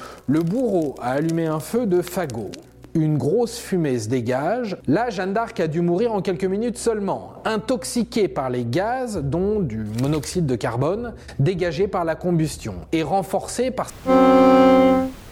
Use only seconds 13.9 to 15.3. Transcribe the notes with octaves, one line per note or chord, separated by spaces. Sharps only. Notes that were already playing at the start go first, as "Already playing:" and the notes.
F#2 C4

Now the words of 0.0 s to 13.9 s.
le bourreau a allumé un feu de fagot. Une grosse fumée se dégage. Là, Jeanne d'Arc a dû mourir en quelques minutes seulement, intoxiquée par les gaz, dont du monoxyde de carbone, dégagé par la combustion, et renforcée par